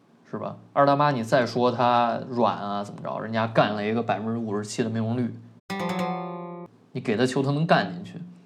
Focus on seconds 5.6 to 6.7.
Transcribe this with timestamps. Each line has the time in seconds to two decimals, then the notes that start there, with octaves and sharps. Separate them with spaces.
5.70 G3
5.79 F3
5.89 F#3
5.99 F3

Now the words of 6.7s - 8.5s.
你给他球他能干进去。